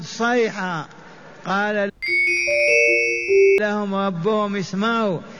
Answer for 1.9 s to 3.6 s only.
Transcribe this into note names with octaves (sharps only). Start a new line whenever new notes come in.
C7
F4 C#7
F4 D#7
D7
D5 D7
D#7
A#4 E7
F4
F4
G4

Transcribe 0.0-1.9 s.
صيحة. قال